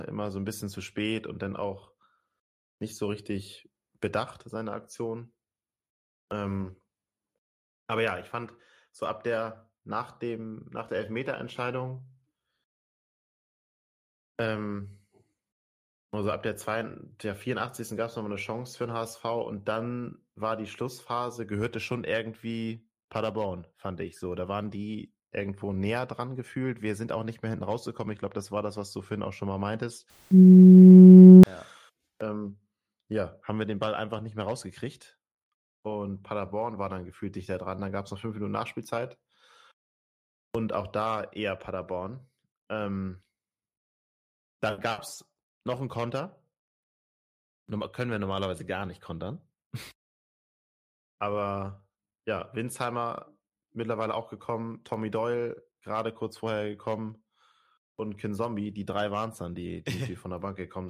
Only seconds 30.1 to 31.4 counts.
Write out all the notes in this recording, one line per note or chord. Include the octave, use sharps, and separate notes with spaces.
F#3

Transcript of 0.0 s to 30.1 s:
Immer so ein bisschen zu spät und dann auch nicht so richtig bedacht, seine Aktion. Ähm, aber ja, ich fand so ab der, nach dem, nach der Elfmeterentscheidung, ähm, also ab der, zwei, der 84. gab es nochmal eine Chance für den HSV und dann war die Schlussphase, gehörte schon irgendwie Paderborn, fand ich so. Da waren die irgendwo näher dran gefühlt. Wir sind auch nicht mehr hinten rausgekommen. Ich glaube, das war das, was du Finn auch schon mal meintest.